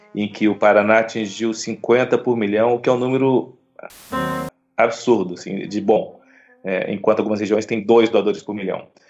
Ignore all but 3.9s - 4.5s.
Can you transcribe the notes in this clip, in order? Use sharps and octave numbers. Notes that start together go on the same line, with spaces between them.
D#2 D#3 F#3 C4